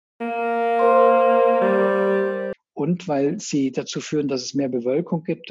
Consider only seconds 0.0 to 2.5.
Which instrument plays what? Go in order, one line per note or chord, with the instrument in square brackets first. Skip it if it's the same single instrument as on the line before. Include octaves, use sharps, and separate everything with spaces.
[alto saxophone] A#3
[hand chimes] A#4 C5 C6
[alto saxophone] G3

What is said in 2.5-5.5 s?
und weil sie dazu führen, dass es mehr Bewölkung gibt.